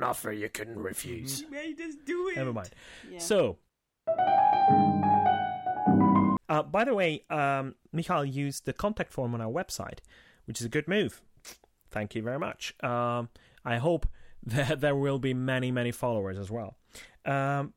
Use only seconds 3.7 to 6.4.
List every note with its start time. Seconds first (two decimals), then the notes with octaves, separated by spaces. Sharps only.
4.07 E5
4.18 F#5
4.27 G5
4.38 G#5
4.53 G5
4.68 G2 D#3 G#3
5.03 G#5
5.14 G5
5.26 F#5
5.66 F#5
5.76 G#5
5.86 G#1 G2 E3 G3 A#3 F#5
6.00 B5
6.15 C6